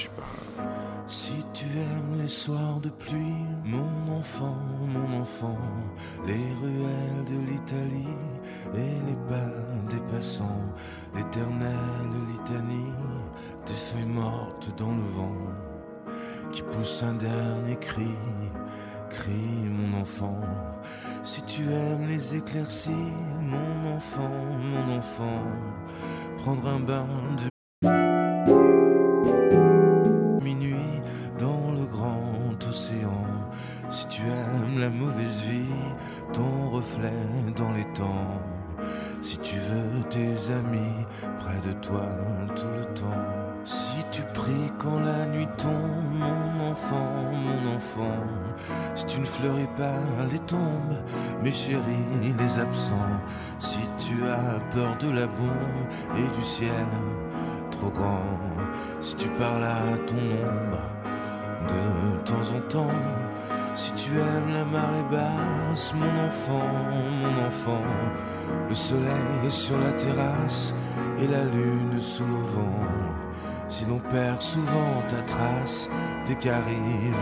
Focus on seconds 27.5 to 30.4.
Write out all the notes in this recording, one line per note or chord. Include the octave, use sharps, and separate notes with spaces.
F3 D4 D5 E5 F#5
C#4 F4 G4 G#4 C5
B3 G4 D5
E3 G3 F#4 G#4
A3